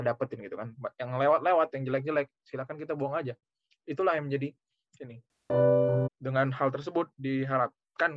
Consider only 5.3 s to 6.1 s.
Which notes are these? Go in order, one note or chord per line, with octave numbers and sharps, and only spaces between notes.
C3 B4 D5
C3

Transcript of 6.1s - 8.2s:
Dengan hal tersebut diharapkan